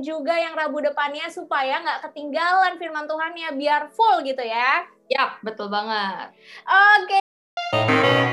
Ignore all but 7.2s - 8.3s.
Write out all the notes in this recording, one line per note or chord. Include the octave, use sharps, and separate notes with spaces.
F5
A2 D#4
D#3 C4
B2 C#4